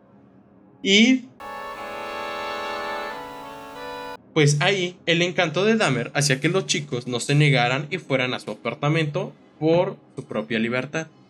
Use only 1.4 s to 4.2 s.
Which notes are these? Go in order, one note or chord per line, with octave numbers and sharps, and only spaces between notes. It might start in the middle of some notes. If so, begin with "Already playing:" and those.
Already playing: G#2 G#3 B3 D4 A4 C#5
A2 G#3 B3 D4 A4 C#5
D3 A3 C#4 G#4 B4
A4 C#5
B4 D5